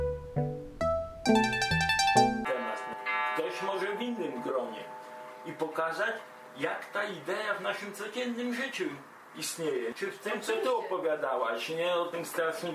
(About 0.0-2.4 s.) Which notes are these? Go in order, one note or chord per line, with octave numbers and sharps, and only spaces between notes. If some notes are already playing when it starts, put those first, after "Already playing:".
Already playing: D2 B4
D3 B3
E2 E5
B2 A3 G5
A5
G5
A5
G5
E2 A5
G5
A5
G5
A5
B2 A3 G5